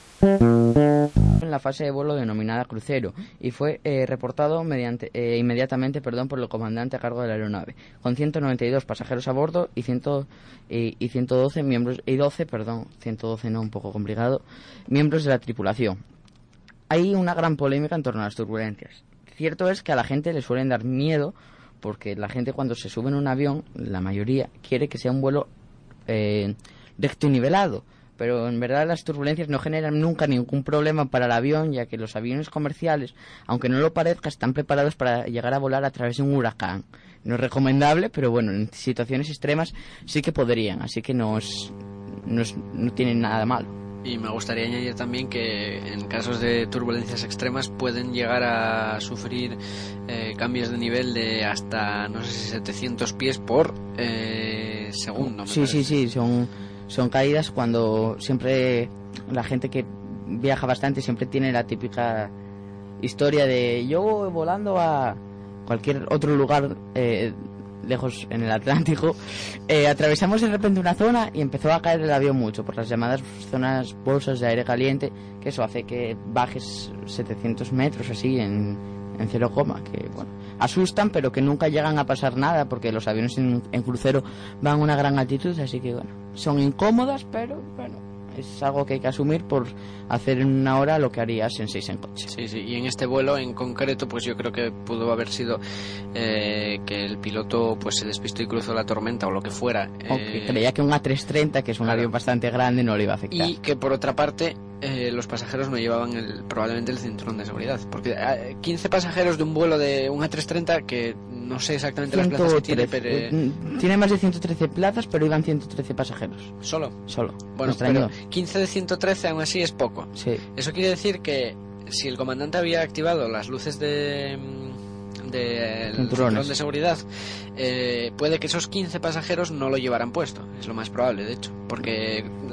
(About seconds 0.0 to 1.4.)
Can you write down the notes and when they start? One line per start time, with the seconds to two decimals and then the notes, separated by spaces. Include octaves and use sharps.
0.23 G3
0.41 A#2
0.76 D3
1.16 G#1